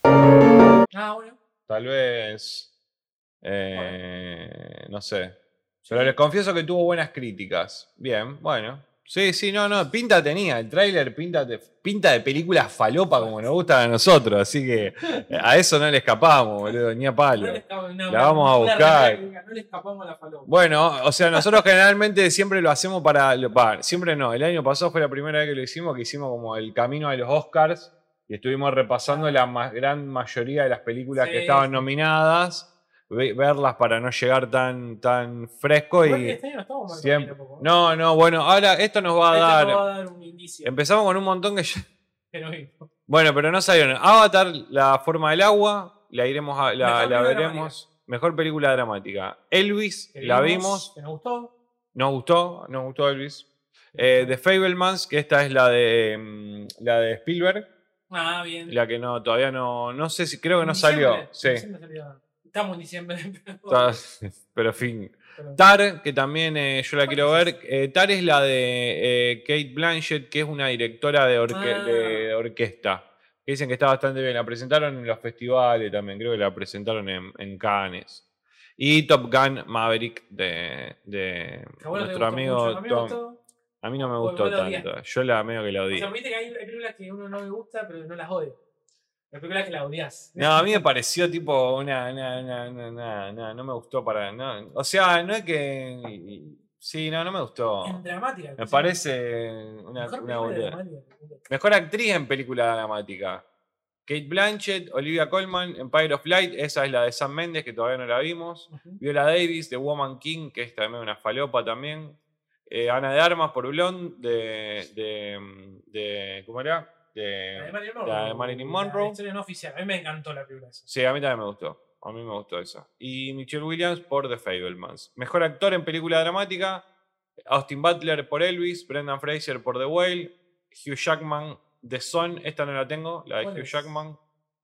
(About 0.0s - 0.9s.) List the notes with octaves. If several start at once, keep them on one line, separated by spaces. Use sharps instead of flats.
C#3 A#4 D5
C#3 A4 C#5
A#3 A4 C#5
G3 A#4 D5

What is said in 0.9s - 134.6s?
Ah, bueno. Tal vez. eh, No sé. Pero les confieso que tuvo buenas críticas. Bien, bueno. Sí, sí, no, no, pinta tenía. El tráiler pinta, de- pinta de película falopa como nos gusta a nosotros. Así que a eso no le escapamos, boludo, ni a palo. No le escapamos- no, La vamos a buscar. No le escapamos a la falopa. Bueno, o sea, nosotros generalmente siempre lo hacemos para. va, siempre no. El año pasado fue la primera vez que lo hicimos, que hicimos como el camino a los Oscars y estuvimos repasando la ma- gran mayoría de las películas Sí, que estaban nominadas, ve- verlas para no llegar tan, tan fresco Igual que y. este año no estamos mal Siempre. tampoco. No, no, bueno, ahora esto nos va a Este dar. nos va a dar un indicio. Empezamos con un montón que ya- Pero. Bueno, pero no salieron. Avatar, La forma del agua, la iremos a, la, veremos. Mejor película dramática. Elvis, que la vimos. Que nos gustó. Nos gustó, nos gustó Elvis. Eh, The Fablemans, que esta es la de mm, la de Spielberg, Ah, bien. la que no todavía no no sé si creo que no salió, sí. salió. Estamos en diciembre. Está- pero fin. Pero- Tar, que también eh, yo la quiero ver. Eh, Tar es la de eh, Kate Blanchett, que es una directora de, orque- Ah. de orquesta. Que dicen que está bastante bien. La presentaron en los festivales también. Creo que la presentaron en, en Cannes. Y Top Gun Maverick de, nuestro amigo mucho. Tom. gustó. A mí no me gustó tanto. Yo la medio que la O odié. sea, viste que hay, hay películas que uno no le gusta, pero no las odia. Hay películas que las odias. No, a mí me pareció tipo una. una- no me gustó para. No, o sea, no es que. Sí, no, no me gustó. En dramática. Me sí. parece una, Mejor una película. Mejor actriz en película dramática. Kate Blanchett, Olivia Colman, Empire of Light, esa es la de Sam Mendes, que todavía no la vimos. Viola Davis, de Woman King, que es también una falopa también. Eh, Ana de Armas por Blonde, de, de, de- ¿Cómo era? La de De, Marilyn de Monroe. La historia no oficial. A mí me encantó la película esa. Sí, a mí también me gustó. A mí me gustó esa. Y Michelle Williams por The Fablemans. Mejor actor en película dramática. Austin Butler por Elvis. Brendan Fraser por The Whale. Hugh Jackman, The Son. Esta no la tengo. La de ¿Cuál Hugh es? Jackman.